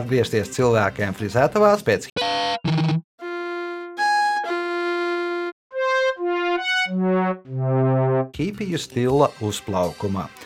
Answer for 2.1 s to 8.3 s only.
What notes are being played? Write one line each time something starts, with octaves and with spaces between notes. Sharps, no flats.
B4 F5
D#3 E3
F4
G#5
F4
C5
F4
F#5
F#3
C3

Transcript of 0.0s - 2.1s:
atgriezties cilvēkiem frizētavās pēc